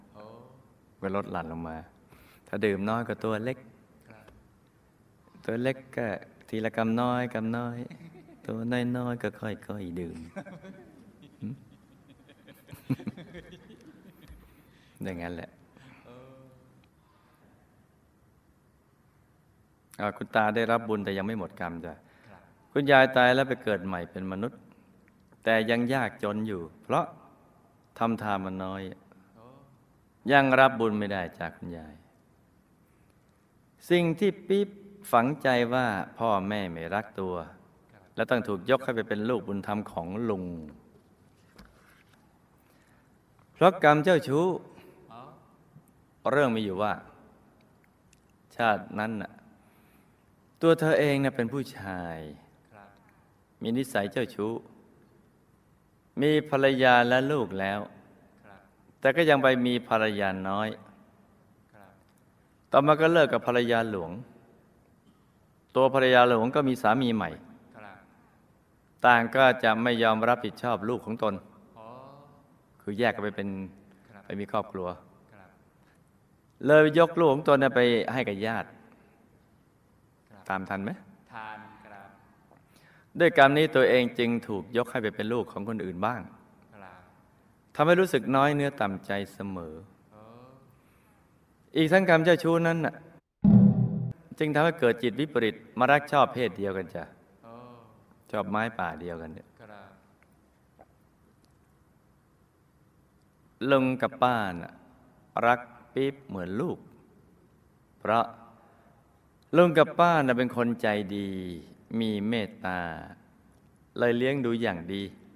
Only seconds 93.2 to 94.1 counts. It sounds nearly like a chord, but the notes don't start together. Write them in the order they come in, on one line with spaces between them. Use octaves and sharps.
G#3 E3 G3 B2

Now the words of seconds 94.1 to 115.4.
จึงทำให้เกิดจิตวิปริตมารักชอบเพศเดียวกันจ้ะโอ้ชอบไม้ป่าเดียวกันเนี่ยครับลุงกับป้าน่ะรักปิ๊บเหมือนลูกเพราะลุงกับป้าน่ะเป็นคนใจดีมีเมตตาเลยเลี้ยงดูอย่างดี